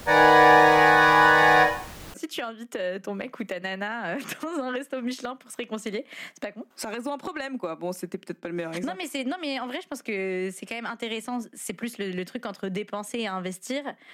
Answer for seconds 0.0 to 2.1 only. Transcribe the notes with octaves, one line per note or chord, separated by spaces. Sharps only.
D#3 B4 D5 F#5 G#5 A#5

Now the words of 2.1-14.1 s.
aussi tu invites euh, ton mec ou ta nana euh, dans un resto Michelin pour se réconcilier, c'est pas con. Ça résout un problème, quoi. Bon, c'était peut-être pas le meilleur Non exemple. mais c'est non mais en vrai je pense que c'est quand même intéressant. C'est plus le, le truc entre dépenser et investir.